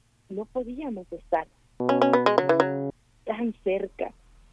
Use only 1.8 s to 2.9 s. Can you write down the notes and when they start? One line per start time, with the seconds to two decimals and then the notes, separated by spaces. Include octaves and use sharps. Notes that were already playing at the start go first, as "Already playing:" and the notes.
Already playing: B2
1.89 C#4
2.02 C#4
2.13 B3
2.26 G#3
2.38 C#3 F#3
2.49 E3
2.60 F#3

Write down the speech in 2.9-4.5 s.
tan cerca,